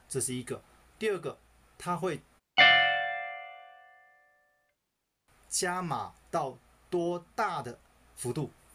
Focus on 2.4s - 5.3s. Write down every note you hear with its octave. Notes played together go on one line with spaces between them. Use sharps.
C5 D5 F5 F#5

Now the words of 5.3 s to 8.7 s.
加码到多大的幅度？